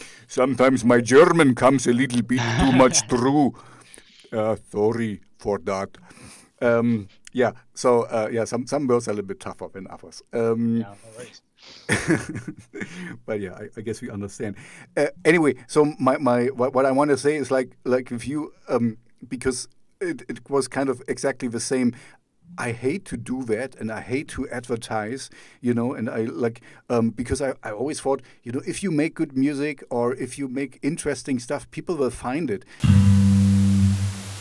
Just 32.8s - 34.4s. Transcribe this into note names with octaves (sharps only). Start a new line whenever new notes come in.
C#2 G2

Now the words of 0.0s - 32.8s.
sometimes my german comes a little bit too much through uh, sorry for that um, yeah so uh, yeah some some words are a little bit tougher than others um, Yeah, but yeah, I, I guess we understand. Uh, anyway, so my, my what, what I want to say is like like if you um, because it, it was kind of exactly the same. I hate to do that and I hate to advertise, you know, and I like, um, because I, I always thought, you know, if you make good music or if you make interesting stuff, people will find it.